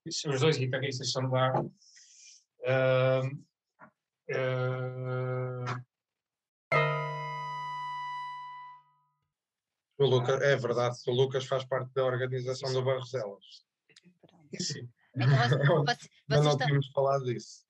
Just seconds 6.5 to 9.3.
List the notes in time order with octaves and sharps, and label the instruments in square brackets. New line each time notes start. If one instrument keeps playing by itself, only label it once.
[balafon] D3 [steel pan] A#4 D#5 E5 [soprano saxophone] B5 [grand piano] D#6 C7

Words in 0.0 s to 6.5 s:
Os dois guitarristas são de lá. Uh, uh,